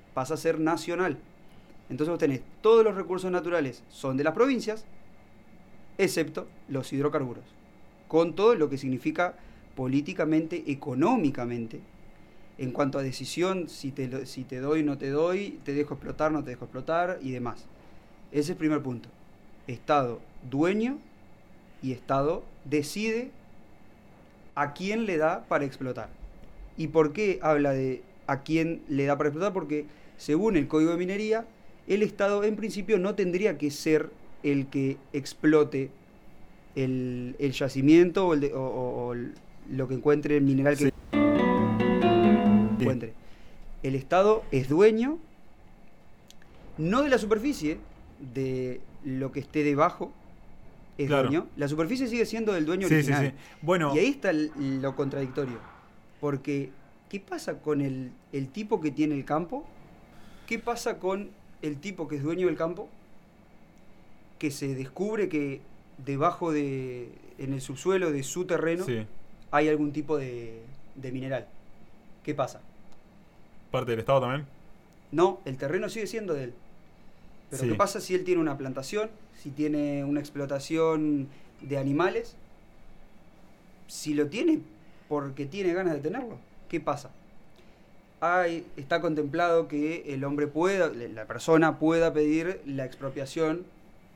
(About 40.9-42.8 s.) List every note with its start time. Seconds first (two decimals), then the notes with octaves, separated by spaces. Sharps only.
41.13 A2 D4
41.35 F#3 B3
41.57 A2
41.80 F#3 B3
42.01 A2 F4
42.23 G#3 B3
42.46 A2